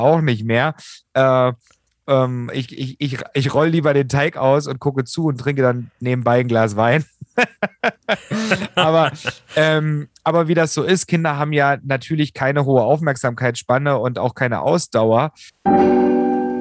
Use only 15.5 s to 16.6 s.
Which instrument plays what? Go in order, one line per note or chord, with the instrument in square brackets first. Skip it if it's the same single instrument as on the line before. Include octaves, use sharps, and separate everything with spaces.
[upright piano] F#3 B3 D4 G5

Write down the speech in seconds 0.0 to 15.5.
auch nicht mehr. Äh, ähm, ich ich, ich, ich roll lieber den Teig aus und gucke zu und trinke dann nebenbei ein Glas Wein. aber, ähm, aber wie das so ist, Kinder haben ja natürlich keine hohe Aufmerksamkeitsspanne und auch keine Ausdauer